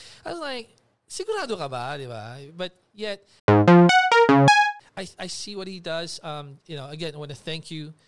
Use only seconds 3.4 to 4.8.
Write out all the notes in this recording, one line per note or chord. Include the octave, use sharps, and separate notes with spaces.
G#2
F3
F#5
A#4
C#3
G#5